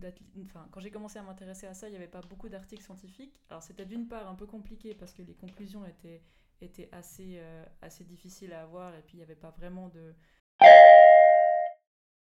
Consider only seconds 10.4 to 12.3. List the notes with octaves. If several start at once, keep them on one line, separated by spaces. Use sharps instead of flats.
D#5 F5 G5